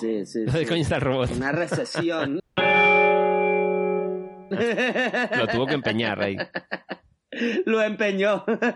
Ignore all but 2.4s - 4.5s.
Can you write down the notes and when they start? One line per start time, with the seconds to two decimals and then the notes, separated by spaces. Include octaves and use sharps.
2.58 F#3 G#4 D5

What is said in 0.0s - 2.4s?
Sí, sí. ¿Dónde sí. coño está el robot? Una recesión.